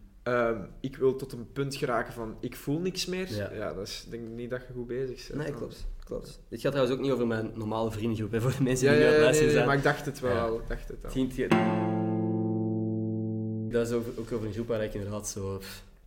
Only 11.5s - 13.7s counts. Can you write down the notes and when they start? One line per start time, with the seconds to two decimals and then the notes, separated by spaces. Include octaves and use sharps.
11.51 A2 F3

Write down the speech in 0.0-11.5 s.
Ehm, ik wil tot een punt geraken van ik voel niks meer. Ja. Ja, dat is denk ik niet dat je goed bezig bent. Nee, klopt. klopt. Dit gaat trouwens ook niet over mijn normale vriendengroep, hè, voor de mensen die ja, nu aan het nee, maar ik dacht het wel ik Dacht het al.